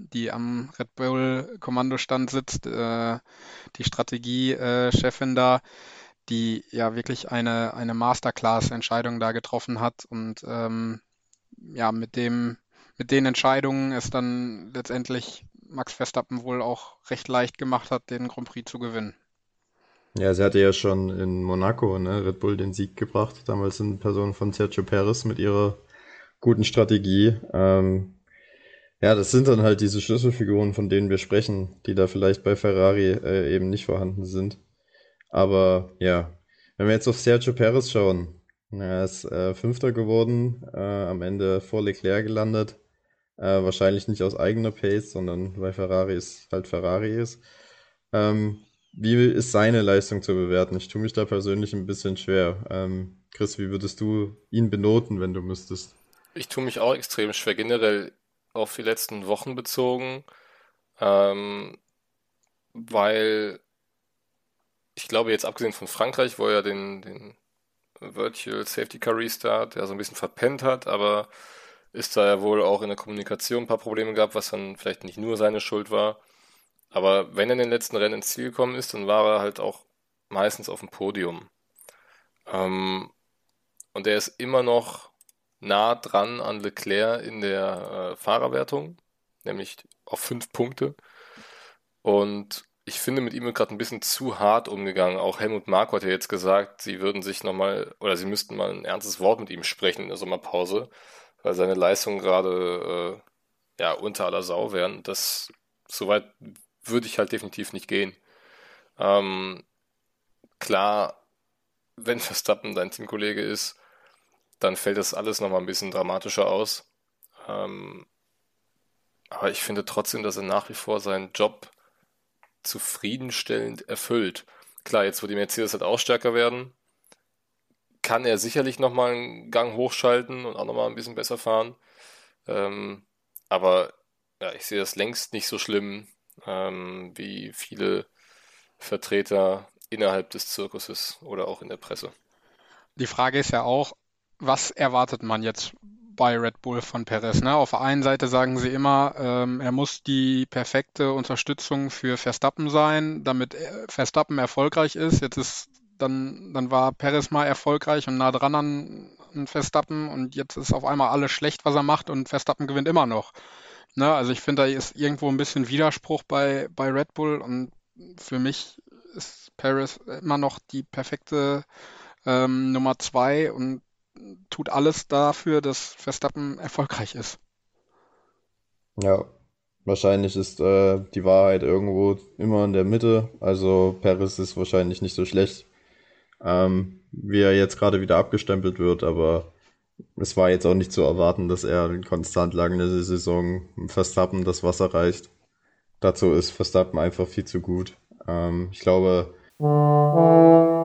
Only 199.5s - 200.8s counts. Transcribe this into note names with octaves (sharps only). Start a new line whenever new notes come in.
D3
E3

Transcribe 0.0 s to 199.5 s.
die am Red Bull Kommandostand sitzt, äh, die Strategiechefin da, die ja wirklich eine, eine Masterclass-Entscheidung da getroffen hat und ähm, ja, mit dem, mit den Entscheidungen es dann letztendlich Max Verstappen wohl auch recht leicht gemacht hat, den Grand Prix zu gewinnen. Ja, sie hatte ja schon in Monaco, ne, Red Bull den Sieg gebracht, damals in Person von Sergio Perez mit ihrer guten Strategie. Ähm, ja, das sind dann halt diese Schlüsselfiguren, von denen wir sprechen, die da vielleicht bei Ferrari äh, eben nicht vorhanden sind. Aber ja, wenn wir jetzt auf Sergio Perez schauen, er ist äh, Fünfter geworden, äh, am Ende vor Leclerc gelandet. Äh, wahrscheinlich nicht aus eigener Pace, sondern weil Ferrari ist halt Ferrari ist. Ähm, wie ist seine Leistung zu bewerten? Ich tue mich da persönlich ein bisschen schwer. Ähm, Chris, wie würdest du ihn benoten, wenn du müsstest? Ich tue mich auch extrem schwer, generell auf die letzten Wochen bezogen, ähm, weil ich glaube jetzt abgesehen von Frankreich, wo er den, den Virtual Safety Car Restart, der so ein bisschen verpennt hat, aber ist da ja wohl auch in der Kommunikation ein paar Probleme gab, was dann vielleicht nicht nur seine Schuld war. Aber wenn er in den letzten Rennen ins Ziel gekommen ist, dann war er halt auch meistens auf dem Podium. Ähm, und er ist immer noch nah dran an Leclerc in der äh, Fahrerwertung, nämlich auf fünf Punkte. Und ich finde, mit ihm wird gerade ein bisschen zu hart umgegangen. Auch Helmut Marko hat ja jetzt gesagt, sie würden sich nochmal, oder sie müssten mal ein ernstes Wort mit ihm sprechen in der Sommerpause, weil seine Leistungen gerade äh, ja unter aller Sau wären. Das soweit würde ich halt definitiv nicht gehen. Ähm, klar, wenn Verstappen dein Teamkollege ist, dann fällt das alles nochmal ein bisschen dramatischer aus. Ähm, aber ich finde trotzdem, dass er nach wie vor seinen Job zufriedenstellend erfüllt. Klar, jetzt wo die Mercedes halt auch stärker werden, kann er sicherlich nochmal einen Gang hochschalten und auch nochmal ein bisschen besser fahren. Ähm, aber ja, ich sehe das längst nicht so schlimm, ähm, wie viele Vertreter innerhalb des Zirkuses oder auch in der Presse. Die Frage ist ja auch, was erwartet man jetzt bei Red Bull von Perez? Ne? Auf der einen Seite sagen sie immer, ähm, er muss die perfekte Unterstützung für Verstappen sein, damit Verstappen erfolgreich ist. Jetzt ist dann, dann war Perez mal erfolgreich und nah dran an, an Verstappen und jetzt ist auf einmal alles schlecht, was er macht und Verstappen gewinnt immer noch. Ne, also ich finde, da ist irgendwo ein bisschen Widerspruch bei, bei Red Bull und für mich ist Paris immer noch die perfekte ähm, Nummer zwei und tut alles dafür, dass Verstappen erfolgreich ist. Ja, Wahrscheinlich ist äh, die Wahrheit irgendwo immer in der Mitte. Also Paris ist wahrscheinlich nicht so schlecht, ähm, wie er jetzt gerade wieder abgestempelt wird, aber es war jetzt auch nicht zu erwarten, dass er konstant lang in der Saison Verstappen das Wasser reicht. Dazu ist Verstappen einfach viel zu gut. Ähm, ich glaube,